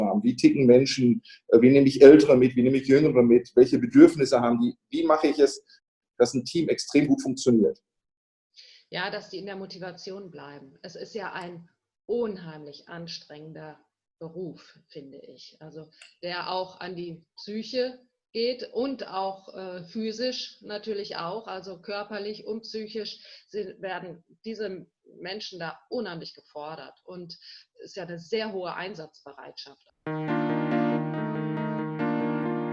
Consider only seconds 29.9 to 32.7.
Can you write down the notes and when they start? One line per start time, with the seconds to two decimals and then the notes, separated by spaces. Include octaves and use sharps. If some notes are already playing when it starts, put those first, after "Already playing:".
30.06 D#3
30.28 A#3 D4 F4
30.49 D#3
30.71 A#3 D4 F4
30.92 D#3
31.14 A3 D#4
31.35 D#3
31.57 A3 D#4
31.79 D#3
31.99 A#3 D4 F4
32.21 D#3
32.43 A#3 D4 F4